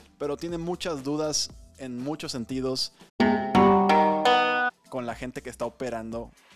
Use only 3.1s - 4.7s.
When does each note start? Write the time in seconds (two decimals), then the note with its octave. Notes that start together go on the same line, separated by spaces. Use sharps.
3.20 C3 G#3
3.55 F#3 G3
3.89 D#3
4.25 B3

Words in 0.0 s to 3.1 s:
pero tiene muchas dudas en muchos sentidos